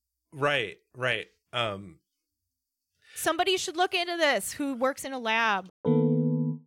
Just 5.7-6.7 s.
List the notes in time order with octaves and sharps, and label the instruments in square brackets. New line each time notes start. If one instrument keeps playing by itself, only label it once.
[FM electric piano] D#3 A#3 B3 A4 B4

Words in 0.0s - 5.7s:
Right. Right. Um. Somebody should look into this who works in a lab.